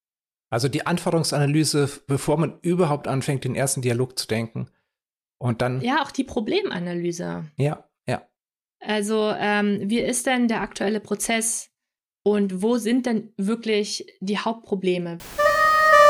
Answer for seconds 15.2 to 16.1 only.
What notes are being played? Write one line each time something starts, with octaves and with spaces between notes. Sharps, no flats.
D5
D#5
D5